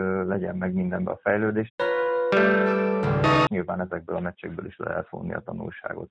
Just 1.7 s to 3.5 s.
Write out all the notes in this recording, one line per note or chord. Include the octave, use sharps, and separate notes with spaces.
F4 B4 C#5 A#5 B5
G3 A3
A4 D6 E6
D#1 G#1 C#2
D#4 B4 E5 A5 C#6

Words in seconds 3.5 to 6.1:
Nyilván ezekből a meccsekből is le lehet vonni a tanulságot.